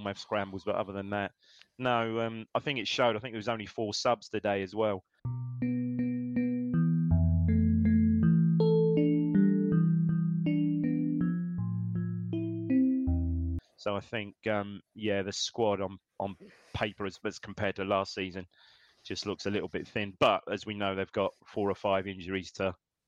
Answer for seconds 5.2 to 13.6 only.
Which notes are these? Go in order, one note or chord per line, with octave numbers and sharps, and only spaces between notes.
B2
B3
B3
B3
E3
F2
A3
A3
E3
A4
D4
G3
E3
E3
D4
B3
F3
A2
F3
E4
C4
E2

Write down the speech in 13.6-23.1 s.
So I think um, yeah, the squad on on paper as, as compared to last season just looks a little bit thin. But as we know, they've got four or five injuries to